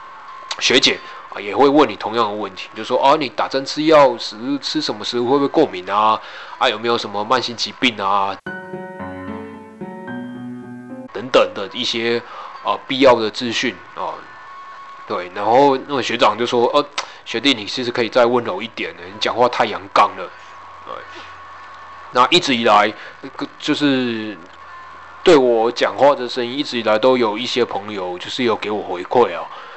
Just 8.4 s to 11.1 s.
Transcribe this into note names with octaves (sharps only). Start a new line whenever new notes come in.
F#3 F#6
F#3
F#2
A3
A3
F#3
B2 G6
B2
B2
C4